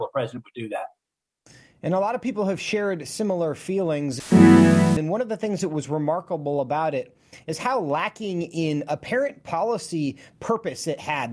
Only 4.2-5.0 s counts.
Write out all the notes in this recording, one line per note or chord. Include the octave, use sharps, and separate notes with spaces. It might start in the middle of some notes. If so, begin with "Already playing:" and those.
G2 E3 F#3 A3 B3 E4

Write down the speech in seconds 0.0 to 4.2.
A president would do that. And a lot of people have shared similar feelings.